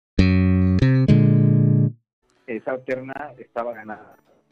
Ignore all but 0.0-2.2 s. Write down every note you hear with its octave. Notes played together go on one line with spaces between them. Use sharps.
F#2
C3
A#2 D3 G#3